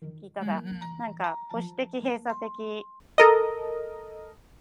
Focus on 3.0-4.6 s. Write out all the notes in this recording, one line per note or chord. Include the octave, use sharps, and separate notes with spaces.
A4 A#4 D#5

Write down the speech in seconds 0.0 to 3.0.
聞いたら、うんうん、なんか保守的閉鎖的